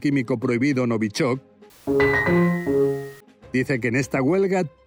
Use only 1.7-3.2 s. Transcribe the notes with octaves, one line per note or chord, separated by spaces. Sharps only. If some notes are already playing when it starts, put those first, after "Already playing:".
C#3
B6
A#6
F3 B6
C#3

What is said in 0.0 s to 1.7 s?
químico prohibido Novichok,